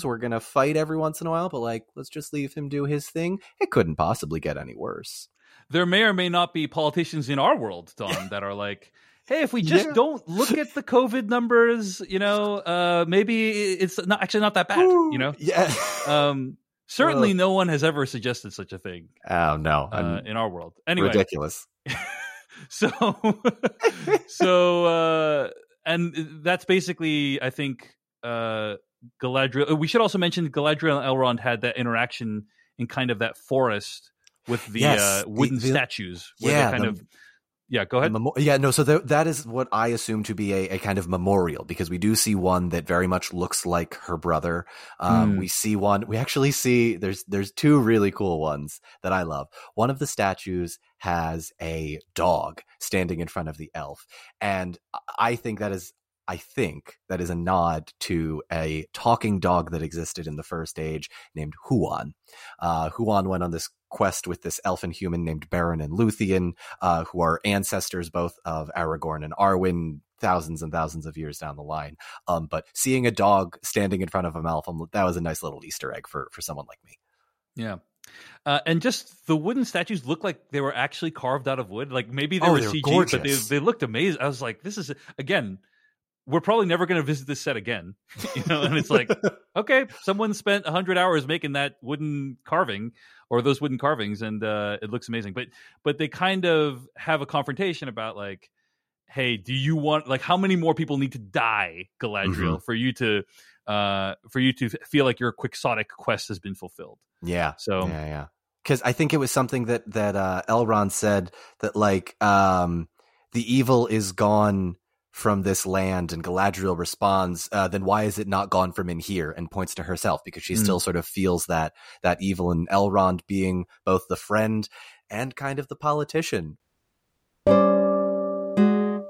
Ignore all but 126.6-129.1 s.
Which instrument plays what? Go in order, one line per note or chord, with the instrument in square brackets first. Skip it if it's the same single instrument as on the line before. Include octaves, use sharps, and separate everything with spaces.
[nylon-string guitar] G3 C#4 C5 [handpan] D5
[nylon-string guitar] G#3 F#4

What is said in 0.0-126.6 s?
We're going to fight every once in a while, but like, let's just leave him do his thing. It couldn't possibly get any worse. there may or may not be politicians in our world, Don, that are like, hey, if we just Yeah. don't look at the COVID numbers, you know, uh, maybe it's not actually not that bad, you know. Yeah. Um, certainly, Well- no one has ever suggested such a thing oh, no. uh, in our world. Anyway, ridiculous. so so uh, and that's basically, I think, uh, Galadriel. We should also mention Galadriel and Elrond had that interaction in kind of that forest with the Yes, uh, the- wooden the- statues. Where yeah, they kind the- of yeah. Go ahead. Memo- yeah, no. So th- that is what I assume to be a, a kind of memorial because we do see one that very much looks like her brother. Um, Hmm. We see one. We actually see there's there's two really cool ones that I love. One of the statues has a dog standing in front of the elf, and I- I think that is. I think that is a nod to a talking dog that existed in the first age named Huan. Uh, Huan went on this quest with this elfin human named Beren and Luthien, uh, who are ancestors both of Aragorn and Arwen thousands and thousands of years down the line. Um, but seeing a dog standing in front of a elf, um, that was a nice little Easter egg for, for someone like me. Yeah. Uh, and just the wooden statues look like they were actually carved out of wood. Like maybe they Oh, were CG, but they, they looked amazing. I was like, this is again, we're probably never going to visit this set again. you know, and it's like, okay, someone spent hundred hours making that wooden carving or those wooden carvings, and uh, it looks amazing. But but they kind of have a confrontation about like, hey, do you want like how many more people need to die, Galadriel, for you to uh for you to feel like your quixotic quest has been fulfilled? Yeah. So Yeah, yeah. Because I think it was something that that uh, Elrond said that like um, the evil is gone from this land, and Galadriel responds, uh, "Then why is it not gone from in here?" and points to herself because she Mm. still sort of feels that that evil, and Elrond being both the friend and kind of the politician.